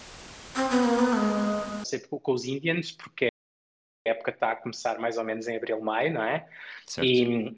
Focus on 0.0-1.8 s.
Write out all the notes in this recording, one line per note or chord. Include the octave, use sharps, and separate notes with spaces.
C4
B3
A#3
B3
A3
G#3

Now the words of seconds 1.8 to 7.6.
ser com os Indians, porque a época está a começar mais ou menos em abril, maio, não é? E,